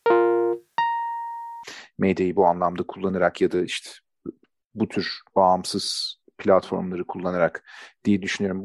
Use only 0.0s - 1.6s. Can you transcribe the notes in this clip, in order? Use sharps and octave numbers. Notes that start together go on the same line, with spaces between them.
F4 A#4
A#5